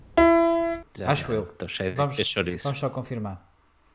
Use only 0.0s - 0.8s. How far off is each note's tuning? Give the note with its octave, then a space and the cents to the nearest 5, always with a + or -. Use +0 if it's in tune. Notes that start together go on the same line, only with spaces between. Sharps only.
E4 +25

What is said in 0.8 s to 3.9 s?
Já Acho eu. Estou cheio Vamos, de vamos só confirmar.